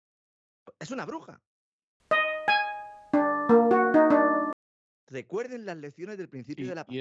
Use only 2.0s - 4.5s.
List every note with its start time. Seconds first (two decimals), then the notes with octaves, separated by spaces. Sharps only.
2.11 D#5
2.48 G#5
3.14 D4
3.49 A#3
3.71 F#4
3.94 D#4
4.10 D4